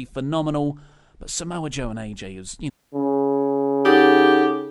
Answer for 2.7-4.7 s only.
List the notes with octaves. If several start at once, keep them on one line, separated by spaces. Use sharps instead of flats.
C#3
D#4 G4 A4 F#5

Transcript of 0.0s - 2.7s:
phenomenal. But Samoa Joe and AJ was, you